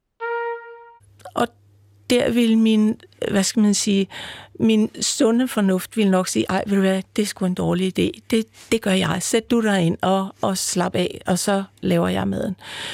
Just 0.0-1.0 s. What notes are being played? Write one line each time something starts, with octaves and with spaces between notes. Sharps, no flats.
A#4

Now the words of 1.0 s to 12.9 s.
og der ville min, hvad skal man sige, min sunde fornuft ville nok sige, ej, vil du være, det er sgu en dårlig idé. Det, det gør jeg. Sæt du dig ind og, og slap af, og så laver jeg maden.